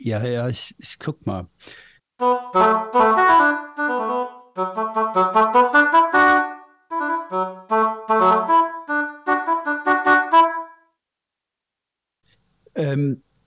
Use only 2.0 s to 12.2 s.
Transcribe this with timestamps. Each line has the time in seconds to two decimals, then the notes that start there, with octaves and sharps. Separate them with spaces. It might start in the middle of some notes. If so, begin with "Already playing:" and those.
2.20 B3
2.54 F#3
2.60 A3
2.94 B3
2.99 A3
3.17 F#4
3.28 E4
3.39 D4
3.78 D4
3.88 B3
3.98 A3
4.08 B3
4.57 F#3
4.76 A3
4.96 A3
5.15 F#3
5.34 A3
5.54 B3
5.74 D4
5.93 E4
6.13 D4 F#4
6.91 E4
7.00 D4
7.08 E4
7.31 F#3
7.70 A3
8.09 A3
8.20 F#3
8.30 A3
8.48 E4
8.89 D4
9.27 D4 F#4
9.47 E4
9.66 D4
9.86 D4 F#4
10.06 D4 F#4
10.32 E4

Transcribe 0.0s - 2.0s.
Ja, ja, ich, ich guck mal.